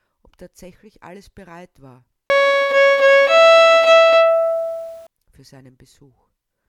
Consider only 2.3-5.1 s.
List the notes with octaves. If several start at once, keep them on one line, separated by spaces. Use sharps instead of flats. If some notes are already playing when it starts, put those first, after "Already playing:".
Already playing: C#5
C#5
C#5
E5
E5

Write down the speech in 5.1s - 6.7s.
für seinen Besuch.